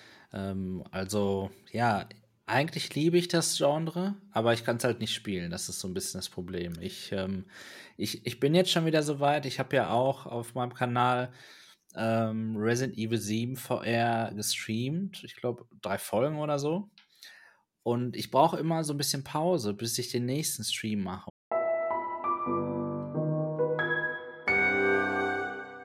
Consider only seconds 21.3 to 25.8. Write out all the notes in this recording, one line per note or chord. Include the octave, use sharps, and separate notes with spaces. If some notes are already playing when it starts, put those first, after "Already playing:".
E5
B5
D6
G1
D#3
B4
G#6
C2 G2 G4 F#5 C#7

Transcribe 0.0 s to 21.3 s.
Ähm, also, ja, eigentlich liebe ich das Genre, aber ich kann es halt nicht spielen. Das ist so ein bisschen das Problem. Ich, ähm, ich, ich bin jetzt schon wieder so weit. Ich habe ja auch auf meinem Kanal ähm, Resident Evil 7 VR gestreamt. Ich glaube, drei Folgen oder so. Und ich brauche immer so ein bisschen Pause, bis ich den nächsten Stream mache.